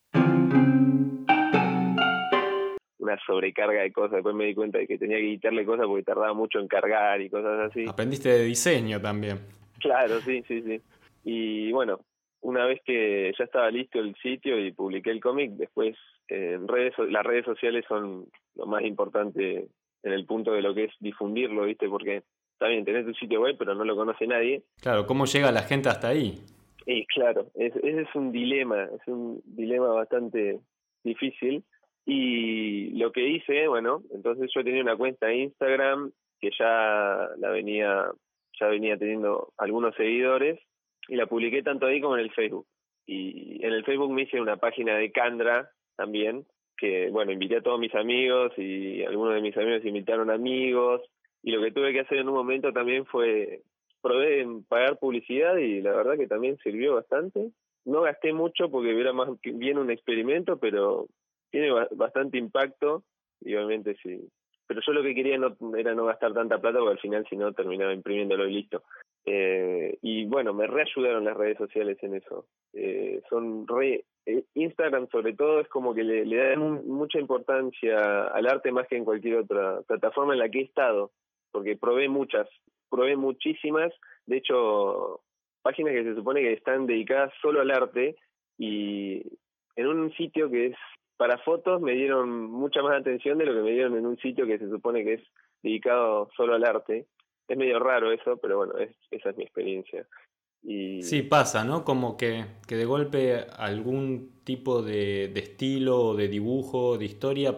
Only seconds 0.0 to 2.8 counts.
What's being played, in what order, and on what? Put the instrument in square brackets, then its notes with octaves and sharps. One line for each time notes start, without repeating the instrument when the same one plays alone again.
[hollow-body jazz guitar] D3 E3 F3 C4 F4
C#3 C4
D#4 G5
C3 F#3 A4 F#5 G#5
F5 F#5
G4 D5 C6